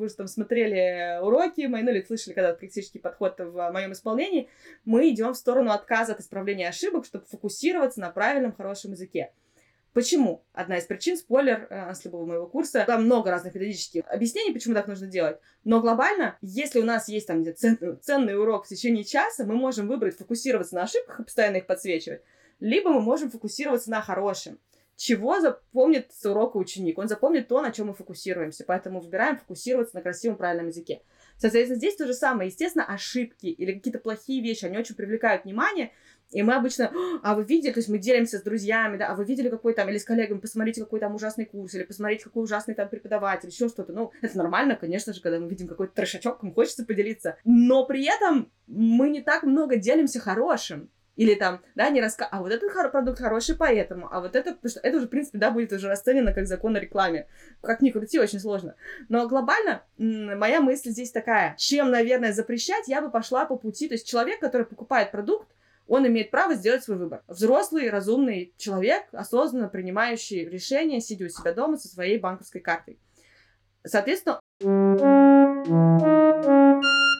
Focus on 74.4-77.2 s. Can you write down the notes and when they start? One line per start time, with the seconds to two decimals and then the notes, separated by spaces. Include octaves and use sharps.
74.63 G3
75.00 C#4
75.67 E3
76.01 D#4
76.44 C#4
76.83 F6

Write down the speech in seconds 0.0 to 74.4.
уже там смотрели уроки мои, ну или слышали когда-то лексический подход в моем исполнении, мы идем в сторону отказа от исправления ошибок, чтобы фокусироваться на правильном, хорошем языке. Почему? Одна из причин, спойлер э, с любого моего курса, там много разных методических объяснений, почему так нужно делать. Но глобально, если у нас есть там где ценный, ценный урок в течение часа, мы можем выбрать фокусироваться на ошибках и постоянно их подсвечивать, либо мы можем фокусироваться на хорошем. чего запомнит с урока ученик. Он запомнит то, на чем мы фокусируемся. Поэтому выбираем фокусироваться на красивом правильном языке. Соответственно, здесь то же самое. Естественно, ошибки или какие-то плохие вещи, они очень привлекают внимание, и мы обычно, а вы видели, то есть мы делимся с друзьями, да, а вы видели какой там, или с коллегами, посмотрите, какой там ужасный курс, или посмотрите, какой ужасный там преподаватель, еще что-то. Ну, это нормально, конечно же, когда мы видим какой-то трешачок, нам хочется поделиться. Но при этом мы не так много делимся хорошим. Или там, да, не раска... А вот этот продукт хороший поэтому, а вот это... Потому что это уже, в принципе, да, будет уже расценено как закон о рекламе. Как ни крути, очень сложно. Но глобально моя мысль здесь такая. Чем, наверное, запрещать, я бы пошла по пути. То есть человек, который покупает продукт, он имеет право сделать свой выбор. Взрослый, разумный человек, осознанно принимающий решение, сидя у себя дома со своей банковской картой. Соответственно,